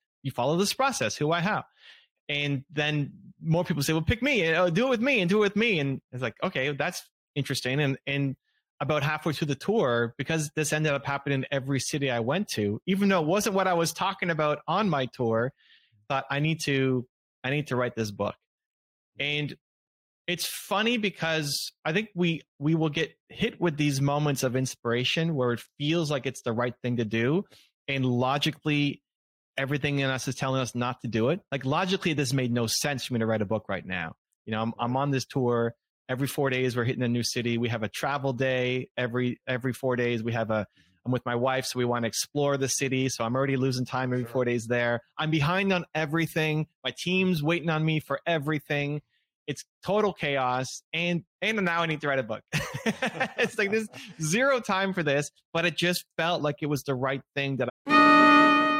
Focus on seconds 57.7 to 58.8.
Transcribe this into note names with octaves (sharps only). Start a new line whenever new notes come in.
D4 D#5